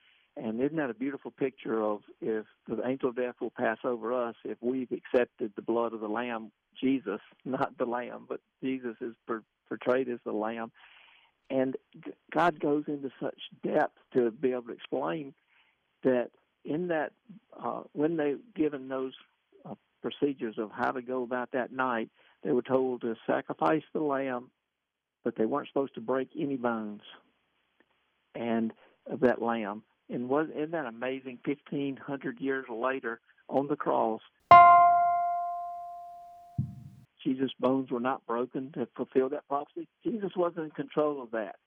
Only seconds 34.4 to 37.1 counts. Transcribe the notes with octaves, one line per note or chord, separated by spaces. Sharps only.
F5 C6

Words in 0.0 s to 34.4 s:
And isn't that a beautiful picture of if the angel of death will pass over us if we've accepted the blood of the lamb, Jesus, not the lamb, but Jesus is portrayed as the lamb. And God goes into such depth to be able to explain that in that uh, when they given those uh, procedures of how to go about that night, they were told to sacrifice the lamb, but they weren't supposed to break any bones and of that lamb. And was isn't that amazing? Fifteen hundred years later, on the cross,